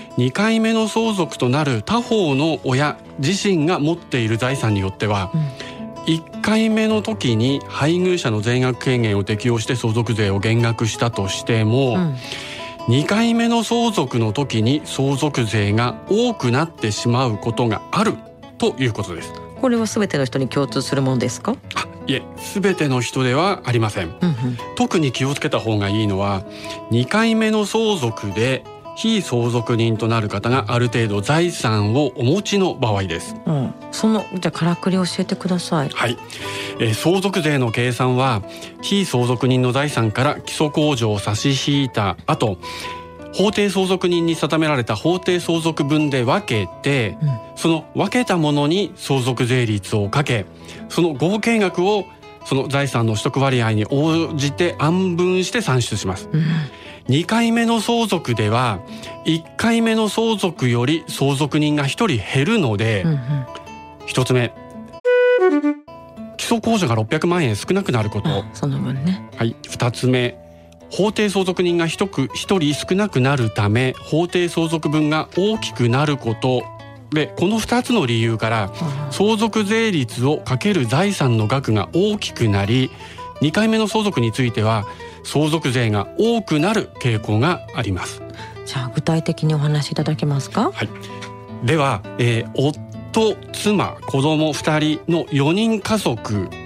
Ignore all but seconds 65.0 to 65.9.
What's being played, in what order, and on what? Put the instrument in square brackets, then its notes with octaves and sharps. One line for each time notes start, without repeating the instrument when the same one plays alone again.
[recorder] B4
F#4
D4
D4